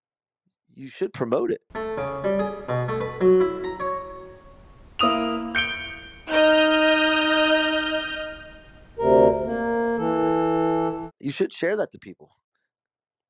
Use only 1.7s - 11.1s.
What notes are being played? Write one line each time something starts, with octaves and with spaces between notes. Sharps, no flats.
A3
C#3
G3
G#4
B2
A3
B4
F#3
E4
A#5
C#5
A#3 E4 D#6 F7
G6 C#7 D7 G7
D#4 D#5 F6 G6
D2 C3 A#4
A#3
E3 A4